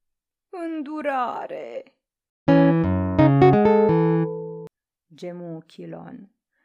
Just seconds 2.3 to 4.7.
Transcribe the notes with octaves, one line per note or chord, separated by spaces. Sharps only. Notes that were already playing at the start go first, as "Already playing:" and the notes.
E3 C#4
F#2
C#3 D#4
F#4
G#3
A4
E3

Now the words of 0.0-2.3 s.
Îndurare,